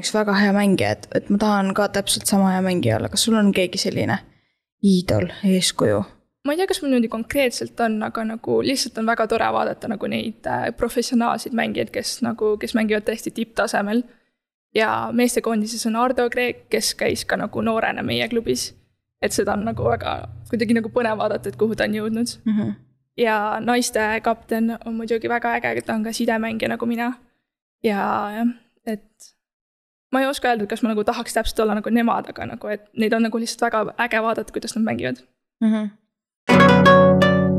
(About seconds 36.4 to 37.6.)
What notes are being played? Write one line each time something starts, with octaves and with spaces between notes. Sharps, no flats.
F#2 D3 F#3 B3 B4
C#5
B4
C#5
D5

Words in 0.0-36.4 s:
üks väga hea mängija, et, et ma tahan ka täpselt sama hea mängija olla, kas sul on keegi selline iidol, eeskuju? ma ei tea, kas mul niimoodi konkreetselt on, aga nagu lihtsalt on väga tore vaadata nagu neid äh, professionaalseid mängijaid, kes nagu, kes mängivad tõesti tipptasemel. Ja meestekoondises on Ardo Kreek, kes käis ka nagu noorena meie klubis. et seda on nagu väga, kuidagi nagu põnev vaadata, et kuhu ta on jõudnud mm. -hmm ja naiste kapten on muidugi väga äge, ta on ka sidemängija nagu mina. ja et ma ei oska öelda, kas ma nagu tahaks täpselt olla nagu nemad, aga nagu, et neid on nagu lihtsalt väga äge vaadata, kuidas nad mängivad mm. -hmm.